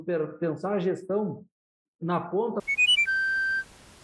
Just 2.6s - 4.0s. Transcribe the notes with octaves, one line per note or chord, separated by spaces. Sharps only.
C#7
D#7
F#7
D7
G6